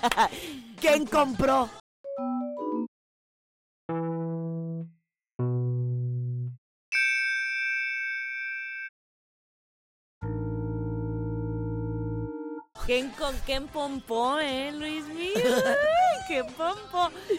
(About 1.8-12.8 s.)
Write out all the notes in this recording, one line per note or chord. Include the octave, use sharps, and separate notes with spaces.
C#5
B3 G5 E6
D5
D4 D#4 F#4 G#4 B4 B5
A#3 C4
E3
B2
G6 C#7 D7 E7
A1 D4 D#4 A#4